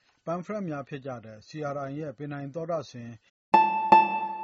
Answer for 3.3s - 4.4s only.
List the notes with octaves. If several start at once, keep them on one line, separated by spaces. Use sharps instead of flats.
A5
A5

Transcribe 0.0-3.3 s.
ပမ်ဖရက်များဖြစ်ကြတဲ့ CRI ရဲ့ပင်တိုင်သောတရှင်